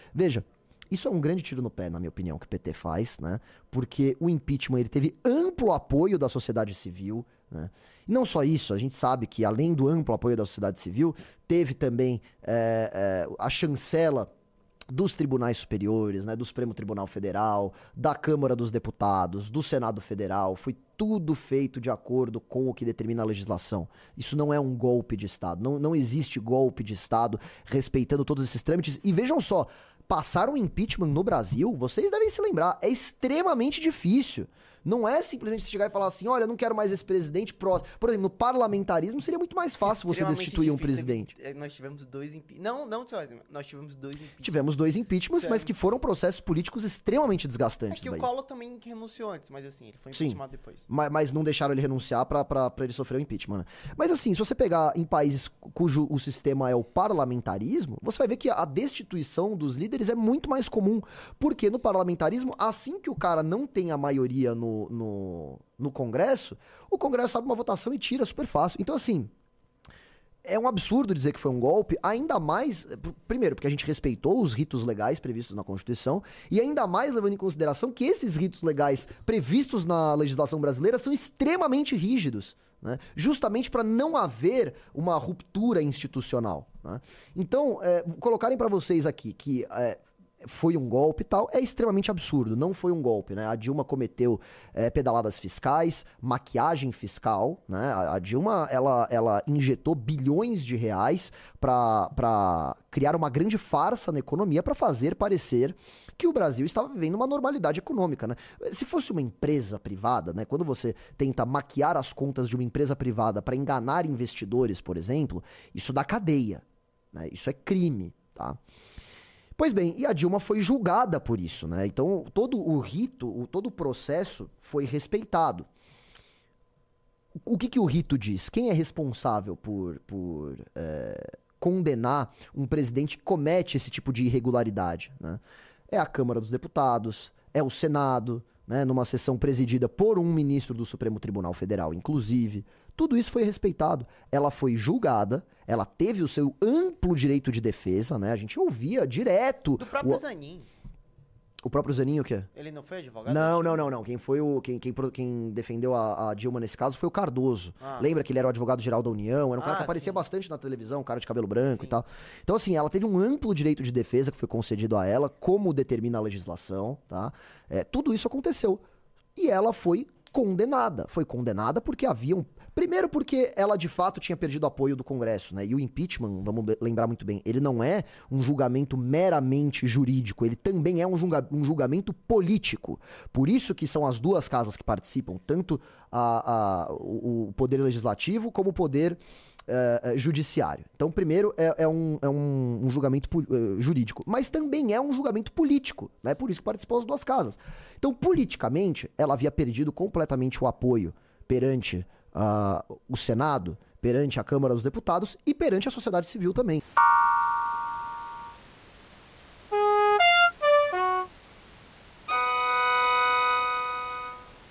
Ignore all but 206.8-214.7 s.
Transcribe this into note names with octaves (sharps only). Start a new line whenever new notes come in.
A#5 C#6 D6 F6 F#6
G#4
F5
D5
F#4
B4 F#5 D#6